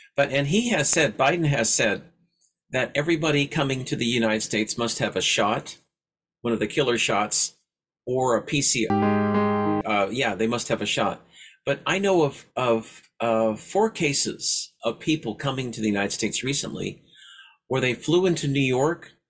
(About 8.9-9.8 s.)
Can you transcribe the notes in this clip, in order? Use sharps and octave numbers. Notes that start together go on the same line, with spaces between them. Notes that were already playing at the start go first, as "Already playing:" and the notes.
Already playing: G#2 G4
G#3
G#3
D#3